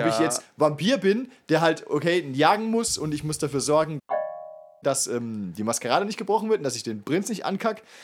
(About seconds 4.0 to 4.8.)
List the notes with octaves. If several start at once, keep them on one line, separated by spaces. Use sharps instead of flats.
D5 D#5 F5 G5 B5 C#6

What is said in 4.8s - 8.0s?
dass ähm, die Maskerade nicht gebrochen wird und dass ich den Prinz nicht ankack,